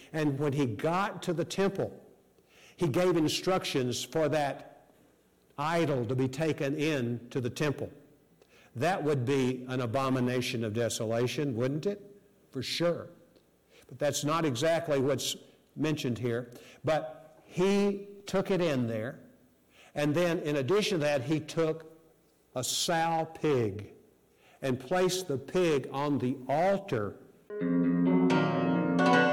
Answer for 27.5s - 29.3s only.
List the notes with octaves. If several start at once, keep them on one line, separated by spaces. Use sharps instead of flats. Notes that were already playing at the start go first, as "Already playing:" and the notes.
Already playing: G#3
F2
F2
F#3
A#2 D#3 A#3
F2
F2
D4 F#4
B3
D3 D4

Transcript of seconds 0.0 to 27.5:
and when he got to the temple, he gave instructions for that idol to be taken in to the temple. That would be an abomination of desolation, wouldn't it? For sure. But that's not exactly what's mentioned here. But he took it in there. And then, in addition to that, he took a sow pig. and placed the pig on the altar